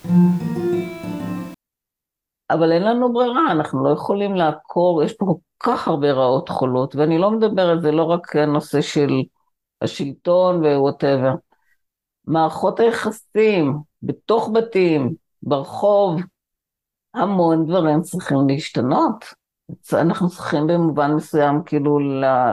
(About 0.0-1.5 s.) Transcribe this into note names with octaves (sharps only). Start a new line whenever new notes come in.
E3
F3
E3
A#3
F4
E4
D4
C4
D4
E4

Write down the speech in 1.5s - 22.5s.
אבל אין לנו ברירה, אנחנו לא יכולים לעקור, יש פה כל כך הרבה רעות חולות, ואני לא מדבר על זה לא רק הנושא של השלטון וווטאבר. מערכות היחסים, בתוך בתים, ברחוב, המון דברים צריכים להשתנות. אנחנו צריכים במובן מסוים כאילו